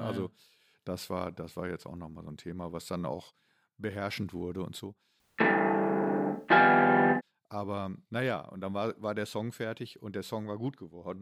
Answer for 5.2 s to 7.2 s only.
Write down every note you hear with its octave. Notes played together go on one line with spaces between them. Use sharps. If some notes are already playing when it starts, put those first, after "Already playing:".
D2 G2 D3 E3 A3
D#3 F3 G3 B3 F5 G#5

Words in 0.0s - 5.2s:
Also das war, das war jetzt auch nochmal so ein Thema, was dann auch beherrschend wurde und so.